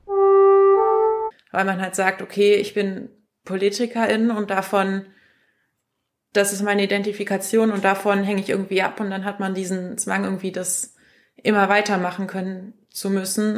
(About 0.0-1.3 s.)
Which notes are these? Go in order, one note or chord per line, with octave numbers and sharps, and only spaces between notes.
G4
A4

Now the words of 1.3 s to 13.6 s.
weil man halt sagt, okay, ich bin Politikerin und davon, das ist meine Identifikation und davon hänge ich irgendwie ab und dann hat man diesen Zwang irgendwie, das immer weitermachen können zu müssen.